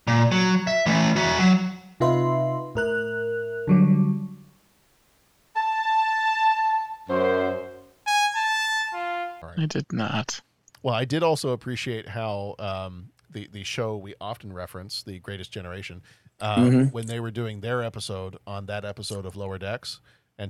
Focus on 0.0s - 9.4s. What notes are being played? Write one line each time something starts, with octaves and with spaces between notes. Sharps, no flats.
A#2
F#3
E5
E3 A3
F#4 E5
F#3
C3 D#4 F4 B4 E5 C6
A2 A#4 F#6
D3 F#3 G3
A5
F#2 C5
G#5
A5
F4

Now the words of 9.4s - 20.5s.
right. I did not. Well, I did also appreciate how um, the the show we often reference, The Greatest Generation, um, Mhm. when they were doing their episode on that episode of Lower Decks and